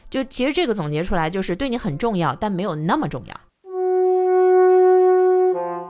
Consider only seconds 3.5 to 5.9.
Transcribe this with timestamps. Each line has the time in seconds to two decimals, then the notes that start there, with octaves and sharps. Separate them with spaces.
3.67 F#4
5.53 F3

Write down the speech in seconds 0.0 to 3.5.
就其实这个总结出来就是对你很重要，但没有那么重要。